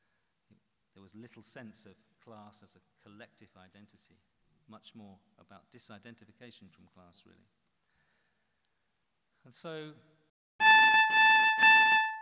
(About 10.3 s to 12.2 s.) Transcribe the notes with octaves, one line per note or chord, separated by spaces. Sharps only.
A5
A5
A5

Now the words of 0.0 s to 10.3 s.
It, there was little sense of class as a collective identity, much more about disidentification from class, really. And so,